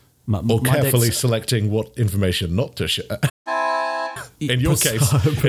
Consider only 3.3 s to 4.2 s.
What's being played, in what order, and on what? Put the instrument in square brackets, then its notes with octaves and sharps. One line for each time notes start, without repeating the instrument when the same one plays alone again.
[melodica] C4 E4 G#5 A5